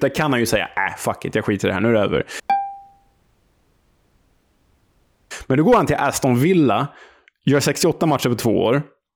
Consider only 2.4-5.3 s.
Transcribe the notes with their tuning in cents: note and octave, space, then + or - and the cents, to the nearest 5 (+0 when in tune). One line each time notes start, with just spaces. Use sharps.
G5 +20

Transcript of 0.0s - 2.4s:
Där kan han ju säga äh, fuck it, jag skiter i det här, nu är det över.